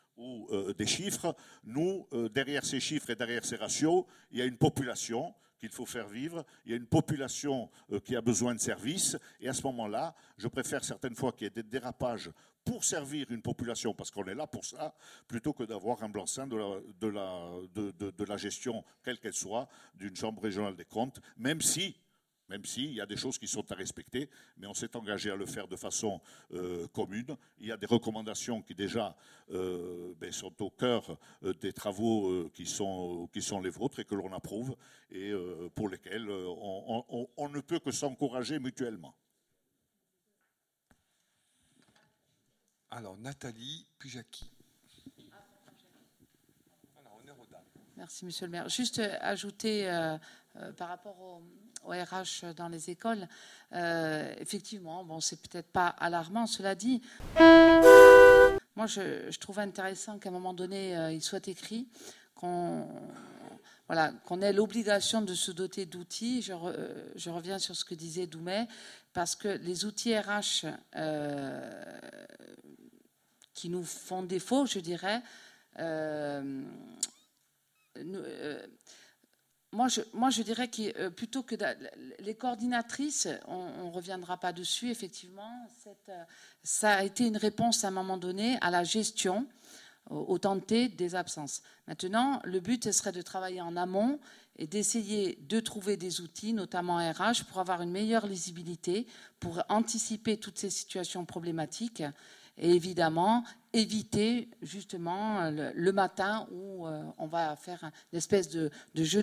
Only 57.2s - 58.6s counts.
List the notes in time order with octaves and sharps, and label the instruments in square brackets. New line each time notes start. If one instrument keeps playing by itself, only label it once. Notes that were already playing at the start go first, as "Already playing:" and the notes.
[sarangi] E4
[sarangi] G4 [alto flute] B4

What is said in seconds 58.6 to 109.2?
moi, je, trouve intéressant qu'à un moment donné, euh, il soit écrit qu'on voilà, qu'on ait l'obligation de se doter d'outils. Je, euh, reviens sur ce que disait Doumet, parce que les outils RH qui nous font défaut, je dirais, nous, moi je, dirais que euh, plutôt que les coordinatrices, on ne reviendra pas dessus, effectivement, euh, ça a été une réponse à un moment donné à la gestion, au, tenté des absences. Maintenant, le but serait de travailler en amont et d'essayer de trouver des outils, notamment RH, pour avoir une meilleure lisibilité, pour anticiper toutes ces situations problématiques et évidemment éviter justement le, matin où euh, on va faire une espèce de, jeu